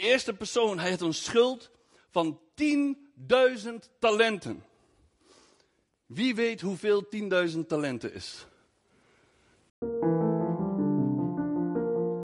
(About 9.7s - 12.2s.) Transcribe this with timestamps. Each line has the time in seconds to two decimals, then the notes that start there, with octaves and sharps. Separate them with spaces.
9.82 A#3
10.02 E3
10.21 A3
10.41 F3
10.59 G3
10.78 D3
10.98 C3
11.18 F3
11.37 D4
11.56 F3
11.75 A#3
11.95 F3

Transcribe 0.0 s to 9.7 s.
eerste persoon, hij had een schuld van 10.000 talenten. Wie weet hoeveel 10.000 talenten is?